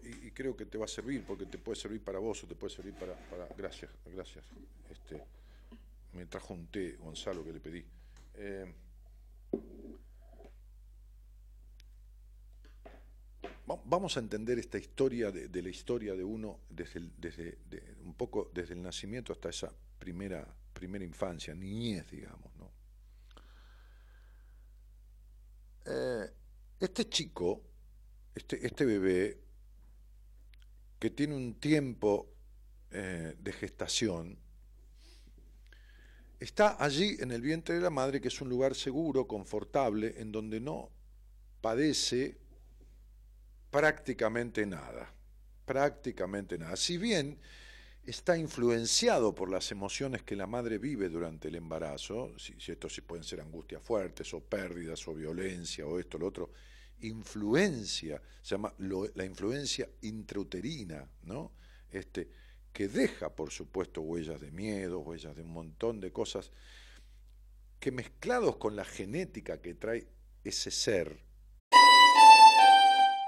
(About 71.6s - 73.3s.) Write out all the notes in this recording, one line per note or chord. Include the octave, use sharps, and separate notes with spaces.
B5
A5
G5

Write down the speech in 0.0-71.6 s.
y, creo que te va a servir, porque te puede servir para vos o te puede servir para... para gracias, gracias. Este, me trajo un té, Gonzalo, que le pedí. Eh, vamos a entender esta historia de, la historia de uno desde, desde un poco desde el nacimiento hasta esa primera, primera infancia, niñez, digamos, ¿no? Eh, este chico este, este, bebé que tiene un tiempo eh, de gestación, está allí en el vientre de la madre, que es un lugar seguro, confortable, en donde no padece prácticamente nada, prácticamente nada. Si bien está influenciado por las emociones que la madre vive durante el embarazo, si, si esto sí pueden ser angustias fuertes o pérdidas o violencia o esto, lo otro, influencia, se llama la influencia intrauterina, ¿no? este, que deja, por supuesto, huellas de miedo, huellas de un montón de cosas, que mezclados con la genética que trae ese ser